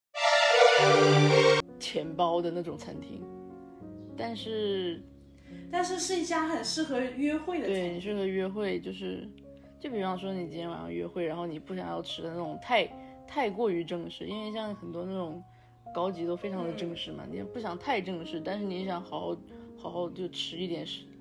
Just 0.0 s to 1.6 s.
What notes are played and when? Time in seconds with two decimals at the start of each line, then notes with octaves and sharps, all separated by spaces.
0.13 D5 E5 F5 A5 A#5
0.46 A#4 B4 D5 F5 F#5
0.76 D3 G4 D6
1.24 A#4 C5 C#6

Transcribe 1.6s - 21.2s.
钱包的那种餐厅。但是但是是一家很适合约会的。对你适合约会，就是就比方说你今天晚上约会，然后你不想要吃的那种太太过于正式，因为像很多那种高级都非常的正式嘛，你也不想太正式，但是你想好好好好就吃一点